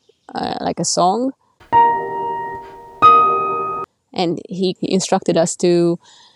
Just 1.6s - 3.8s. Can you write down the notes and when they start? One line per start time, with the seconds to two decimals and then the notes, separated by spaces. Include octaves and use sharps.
1.73 A#5
3.02 D#6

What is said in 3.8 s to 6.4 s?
and he instructed us to